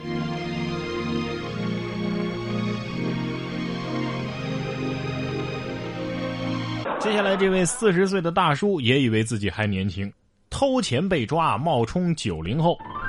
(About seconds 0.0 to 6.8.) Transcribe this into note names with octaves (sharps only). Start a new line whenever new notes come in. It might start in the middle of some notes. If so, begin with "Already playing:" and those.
Already playing: F2 D#3 A#3 F4 C6
D#6
A#2 F3 G#3 C#6
D#6
C3 F3 A#3 D#4 C#6
C#6
C6
F2 C3 D#3 G#3 C4 D#6
D#6
D#6
A#2 F3 C4 D#4
C#6
C6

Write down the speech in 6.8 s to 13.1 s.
接下来这位四十岁的大叔也以为自己还年轻。”偷钱被抓，冒充九零后，